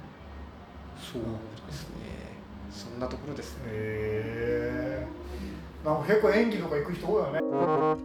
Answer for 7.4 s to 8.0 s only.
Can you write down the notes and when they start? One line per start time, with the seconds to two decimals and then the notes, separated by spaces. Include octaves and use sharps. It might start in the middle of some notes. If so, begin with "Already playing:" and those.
Already playing: C4 D#4 A#4 C#5
7.51 C#3
7.59 F3
7.65 D#3
7.74 C#3
7.79 D#3